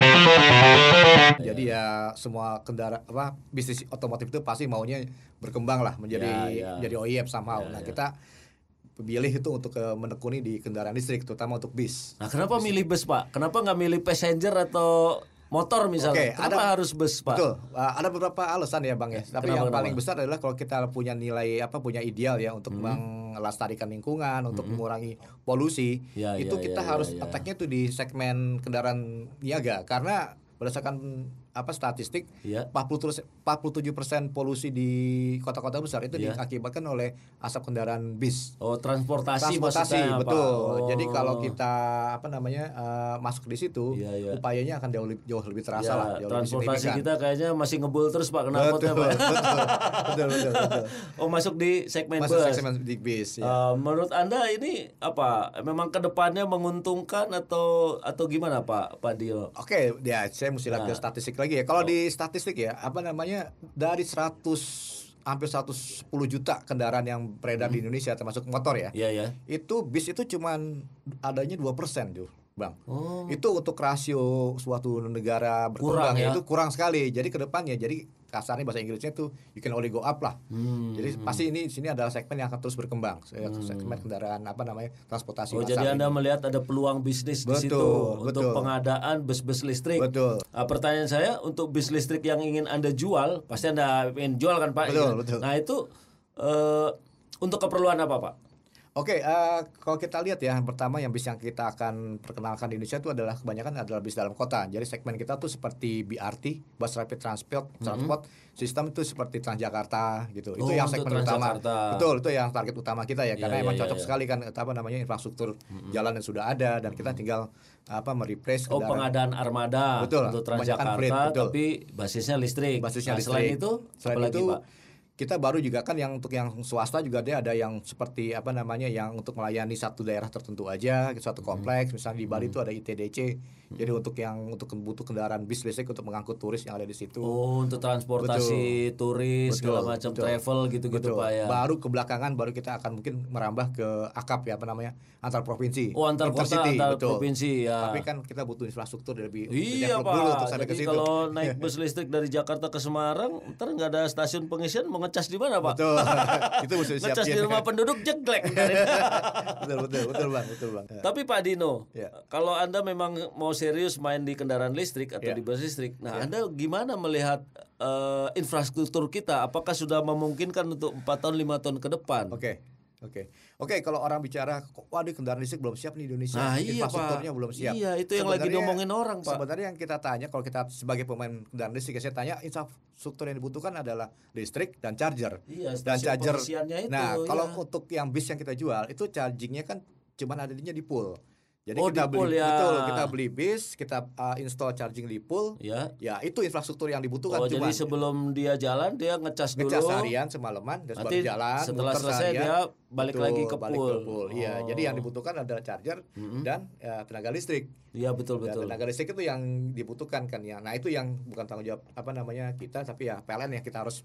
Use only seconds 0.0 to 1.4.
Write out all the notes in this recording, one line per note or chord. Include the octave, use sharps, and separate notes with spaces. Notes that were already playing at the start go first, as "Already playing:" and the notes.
C3
F3
E3
D3
B2
C3
D3
F3
E3
D3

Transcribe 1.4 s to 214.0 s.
ya, jadi ya. semua kendara apa bisnis otomotif itu pasti maunya berkembang lah Ya, menjadi ya. menjadi OEM somehow. Ya, nah, ya. kita pilih itu untuk menekuni di kendaraan listrik terutama untuk bis. Nah, kenapa milih bus, Pak? Kenapa nggak milih passenger atau motor misalnya? Oke, kenapa ada- harus bus, Pak? Betul. Uh, ada beberapa alasan ya, Bang ya. Tapi Kenapa, yang kenapa? paling besar adalah kalau kita punya nilai apa punya ideal ya untuk melestarikan lingkungan, untuk mengurangi polusi, Hmm. Ya, itu ya, kita ya, harus ya, ya. attack-nya tuh di segmen kendaraan niaga karena berdasarkan apa statistik Ya. 40 terus 47% polusi di kota-kota besar itu Ya. diakibatkan oleh asap kendaraan bis. Oh, transportasi, Transportasi betul. Oh. Jadi kalau kita apa namanya uh, masuk di situ, Iya, iya. upayanya akan jauh lebih, jauh lebih terasa lah, jauh lebih transportasi signifikan. kita kayaknya masih ngebul terus Pak knalpotnya betul, Pak. betul, betul, betul, betul. Oh masuk di segmen Masuk bus. segmen di bis ya. Eh, menurut anda ini apa? Memang ke depannya menguntungkan atau atau gimana Pak Pak Dio? Oke, ya saya mesti lihat Nah. ke statistik lagi ya. Kalau di statistik ya, apa namanya dari 100 hampir 110 juta kendaraan yang beredar di Indonesia termasuk motor ya. Iya ya. Itu bis itu cuman adanya 2% Jur, Bang. Oh. Itu untuk rasio suatu negara berkembang Kurang ya? ya. itu kurang sekali. Jadi ke depannya jadi kasarnya bahasa Inggrisnya tuh you can only go up lah. Hmm. Jadi pasti ini sini adalah segmen yang akan terus berkembang. Segmen kendaraan apa namanya? transportasi Oh jadi anda melihat ada peluang bisnis di Betul, situ untuk betul. pengadaan bus-bus listrik. Betul. Nah, pertanyaan saya untuk bis listrik yang ingin anda jual, pasti anda ingin jual kan Pak? Betul, Iya. betul. Nah itu eh, untuk keperluan apa Pak? Oke, eh, kalau kita lihat ya, yang pertama yang bis yang kita akan perkenalkan di Indonesia itu adalah kebanyakan adalah bis dalam kota. Jadi segmen kita tuh seperti BRT, Bus Rapid Transport, transport sistem itu seperti Transjakarta gitu. Hmm. Oh, itu yang segmen utama. Betul, itu yang target utama kita ya, Iya, karena iya, emang iya, cocok iya. sekali kan apa namanya infrastruktur jalan yang sudah ada dan kita tinggal apa mereplace Oh pengadaan armada Betul, untuk Transjakarta, freight, betul. tapi basisnya listrik. Basisnya Nah, Selain listrik. itu, Selain apa lagi itu, Pak? Kita baru juga kan yang untuk yang swasta juga dia ada yang seperti apa namanya yang untuk melayani satu daerah tertentu aja suatu kompleks misalnya di Bali itu ada ITDC jadi untuk yang untuk butuh kendaraan bis listrik untuk mengangkut turis yang ada di situ Oh, untuk transportasi turis segala macam betul. travel gitu-gitu Betul. Pak ya. Baru ke belakangan baru kita akan mungkin merambah ke akap ya apa namanya antar provinsi. Oh, antar kota, antar betul. provinsi, ya. Tapi kan kita butuh infrastruktur lebih Iya develop dulu Pak. untuk sampai ke Jadi situ. kalau naik bus listrik dari Jakarta ke Semarang, ntar nggak ada stasiun pengisian ngecas di mana Pak? Betul. itu mesti siap Ngecas di rumah penduduk jeglek. betul betul betul bang betul bang. Tapi Pak Dino, Ya. kalau anda memang mau serius main di kendaraan listrik atau Ya. di bus listrik, nah anda gimana melihat eh, infrastruktur kita? Apakah sudah memungkinkan untuk 4 tahun 5 tahun ke depan? Oke. Oke, oke. Kalau orang bicara, waduh kendaraan listrik belum siap nih Indonesia, Nah, iya, infrastrukturnya Pak. belum siap. Iya, itu yang lagi Sebenarnya- diomongin orang, Pak. Sebenarnya yang kita tanya, kalau kita sebagai pemain kendaraan listrik, saya tanya infrastruktur yang dibutuhkan adalah listrik dan charger. Iya, dan charger. itu, nah, kalau iya. untuk yang bis yang kita jual, itu chargingnya kan cuman adanya di pool. Jadi Oh, kita pool, beli ya. betul, kita beli bis, kita uh, install charging di pool. Ya. Ya, itu infrastruktur yang dibutuhkan Oh, cuman jadi sebelum dia jalan dia ngecas dulu. ngecas seharian semalaman dan Nanti jalan setelah selesai seharian, dia balik lagi ke balik pool. Iya, Oh. jadi yang dibutuhkan adalah charger dan ya, tenaga listrik. Iya betul Dan betul. tenaga listrik itu yang dibutuhkan kan ya. Nah, itu yang bukan tanggung jawab apa namanya kita tapi ya PLN ya kita harus